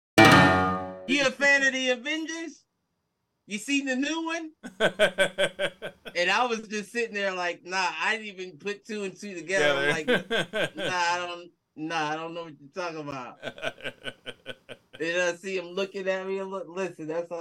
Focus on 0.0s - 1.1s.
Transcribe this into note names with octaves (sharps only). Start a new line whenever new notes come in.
A2
F2
F#2